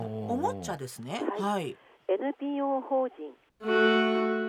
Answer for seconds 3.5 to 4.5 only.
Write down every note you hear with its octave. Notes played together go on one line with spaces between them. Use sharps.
A3 F#4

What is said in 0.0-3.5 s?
おもちゃですね。は。はい。NPO 法人